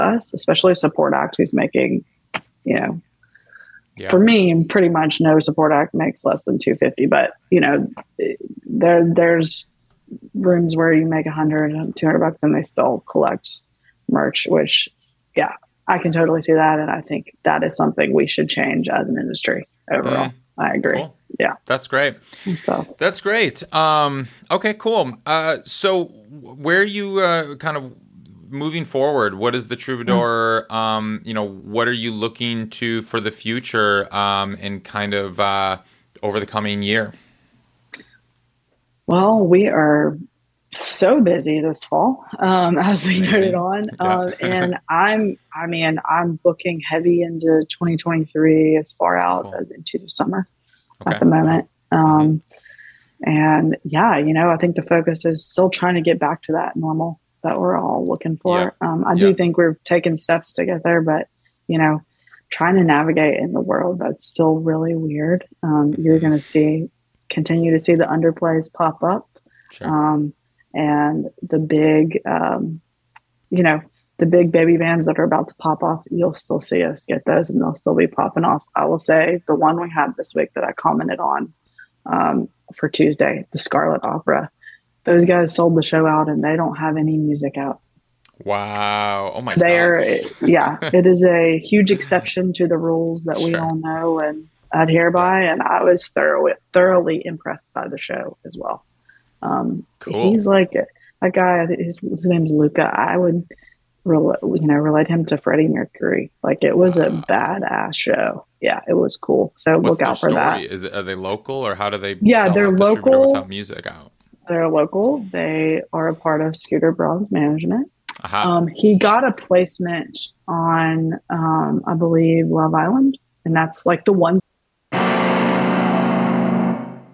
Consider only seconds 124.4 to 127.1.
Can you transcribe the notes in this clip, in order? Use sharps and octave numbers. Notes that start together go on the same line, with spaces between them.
C3 F#3 A3 A#3 C4 D4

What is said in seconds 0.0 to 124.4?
us, especially a support act who's making, you know, Yeah. for me, pretty much no support act makes less than 250. But you know, there there's rooms where you make 100 and 200 bucks and they still collect merch, which yeah, I can totally see that, and I think that is something we should change as an industry overall. I agree. Cool. Yeah. That's great. So That's great. Um, okay, cool. Uh, so, where are you uh, kind of moving forward? What is the Troubadour? Um, you know, what are you looking to for the future um, and kind of uh, over the coming year? Well, we are so busy this fall, um, as we Amazing. noted on. Yeah. Um, and I'm, I mean, I'm booking heavy into 2023 as far out Cool. as into the summer Okay. at the moment. Um, and yeah, you know, I think the focus is still trying to get back to that normal that we're all looking for. Um, I do think we're taking steps to get there, but you know, trying to navigate in the world that's still really weird. Um, you're going to see, continue to see the underplays pop up Sure. um, and the big, um, you know, the big baby bands that are about to pop off, you'll still see us get those and they'll still be popping off. I will say the one we had this week that I commented on um, for Tuesday, the Scarlet Opera. Those guys sold the show out and they don't have any music out. wow. Oh my god. They're, yeah, it is a huge exception to the rules that we Sure. all know and adhere by. And I was thoroughly, thoroughly impressed by the show as well. Um, Cool. He's like a guy. His, his name's Luca. I would, rel- you know, relate him to Freddie Mercury. Like it was a badass show. Yeah, it was cool. So What's look out for story? that. Is it, are they local or how do they? Yeah, they're the local. without music out. They're local. They are a part of Scooter Braun's management. Aha. Um, he got a placement on, um, I believe, Love Island. And that's like the one